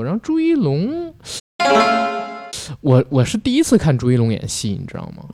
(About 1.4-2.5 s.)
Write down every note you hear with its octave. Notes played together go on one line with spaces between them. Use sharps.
F4
C#4
C#3
A3
F4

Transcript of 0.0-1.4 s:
然后朱一龙，